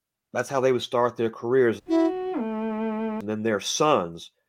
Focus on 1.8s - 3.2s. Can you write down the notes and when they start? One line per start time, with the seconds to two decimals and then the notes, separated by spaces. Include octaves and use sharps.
1.89 E4 F#4
2.39 A3